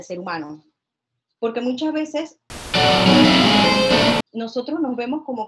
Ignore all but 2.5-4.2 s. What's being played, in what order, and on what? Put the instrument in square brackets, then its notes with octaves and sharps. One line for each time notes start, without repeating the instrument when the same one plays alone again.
[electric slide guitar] F#3 F#4 A4 D5 F#5
B3 D#4 G#4 C#5
C4 E5 F5
F#3 G#3 G#4 A4
C5
A3 A#3 D4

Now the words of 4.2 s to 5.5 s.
nosotros nos vemos como